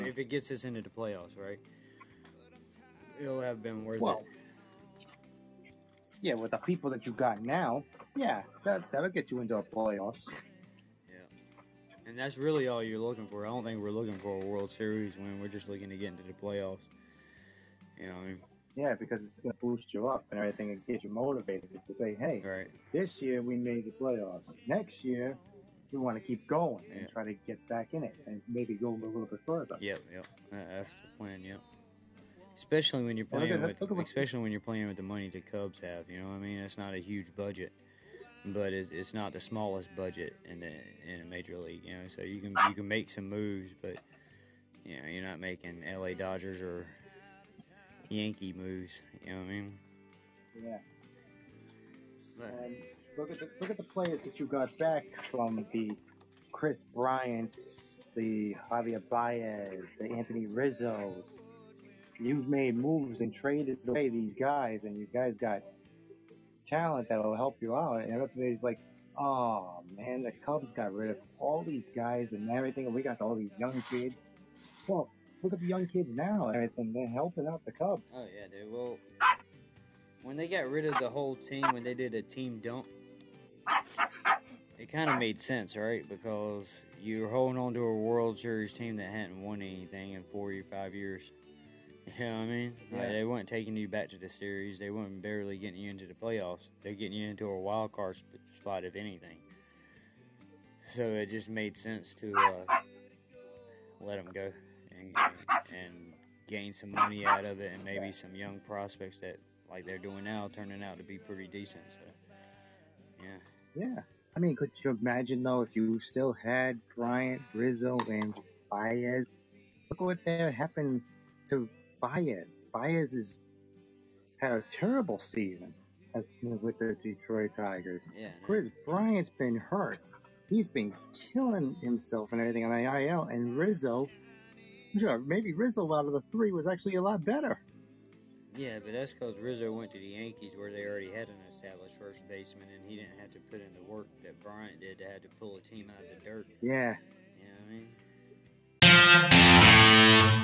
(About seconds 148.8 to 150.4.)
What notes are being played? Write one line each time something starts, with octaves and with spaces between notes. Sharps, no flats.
F3
F2
A2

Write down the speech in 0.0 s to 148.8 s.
if, if it gets us into the playoffs, right? It'll have been worth well, it. yeah, with the people that you got now, yeah, that that'll get you into a playoffs. Yeah. And that's really all you're looking for. I don't think we're looking for a World Series win. We're just looking to get into the playoffs. You know, what I mean, Yeah, because it's gonna boost you up and everything and get you motivated to say, hey, right? this year we made the playoffs. Next year we want to keep going and try to get back in it and maybe go a little bit further. Yep, yep. That's the plan. Yep. Especially when you're Yeah, playing at- with, look at what- especially when you're playing with the money the Cubs have. You know what I mean? It's not a huge budget, but it's, it's not the smallest budget in the in a major league. You know, so you can you can make some moves, but you know you're not making L.A. Dodgers or Yankee moves. You know what I mean? Yeah. But, And look at the look at the players that you got back from the Kris Bryant, the Javier Baez, the Anthony Rizzo. You've made moves and traded away these guys, and you guys got talent that will help you out. And everybody's like, "Oh man, the Cubs got rid of all these guys and everything, and we got all these young kids." Well, look at the young kids now and everything. They're helping out the Cubs. oh yeah, dude. Well, when they got rid of the whole team, when they did a team dump, it kind of made sense, right? Because you're holding on to a World Series team that hadn't won anything in four or five years. You know what I mean? Like, Yeah. they weren't taking you back to the series. They weren't barely getting you into the playoffs. They're getting you into a wild card sp- spot, if anything. So it just made sense to uh, let them go and, and gain some money out of it, and maybe some young prospects that, like they're doing now, turning out to be pretty decent. So, yeah. Yeah. I mean, could you imagine though if you still had Bryant, Rizzo, and Baez? Look what happened to Baez. Baez has had a terrible season as with the Detroit Tigers. Yeah. Kris Bryant's been hurt. He's been killing himself and everything on the IL. And Rizzo, sure, maybe Rizzo out of the three was actually a lot better. Yeah, but that's because Rizzo went to the Yankees where they already had an established first baseman, and he didn't have to put in the work that Bryant did to have to pull a team out of the dirt. Yeah, You know what I mean?